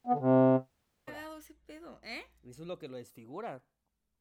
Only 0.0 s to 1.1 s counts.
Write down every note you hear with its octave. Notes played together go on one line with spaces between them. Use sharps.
B3
D3
C3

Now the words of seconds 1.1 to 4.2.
cagado ese pedo, ¿eh? Eso es lo que lo desfigura.